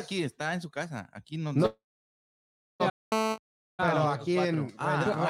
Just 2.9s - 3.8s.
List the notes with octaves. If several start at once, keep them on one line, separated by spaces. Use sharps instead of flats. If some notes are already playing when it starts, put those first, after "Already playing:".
A3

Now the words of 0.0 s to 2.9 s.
aquí, está en su casa. Aquí no. No, pero